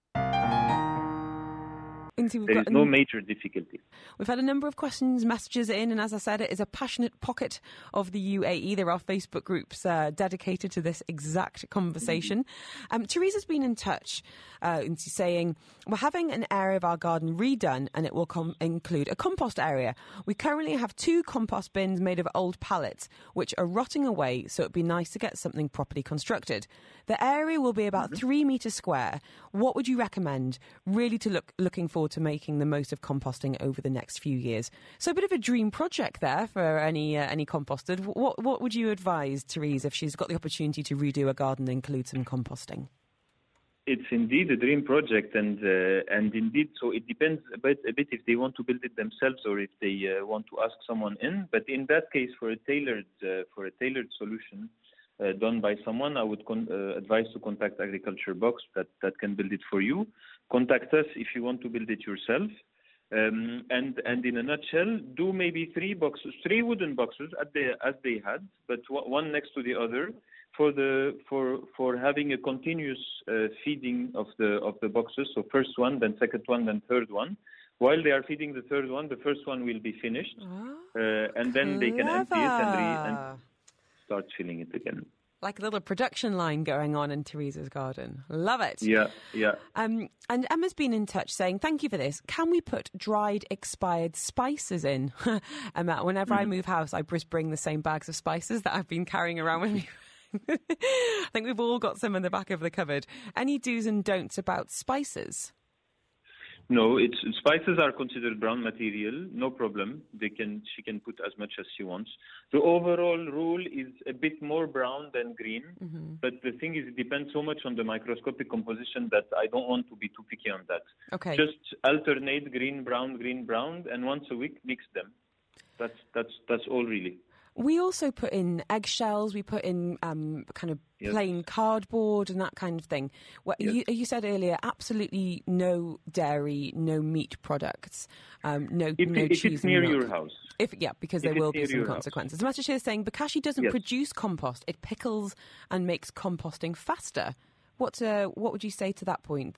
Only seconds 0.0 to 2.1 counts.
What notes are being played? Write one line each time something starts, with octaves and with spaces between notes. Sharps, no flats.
C2 F5
G5
A#2
G#5
D#3 A#5
D#3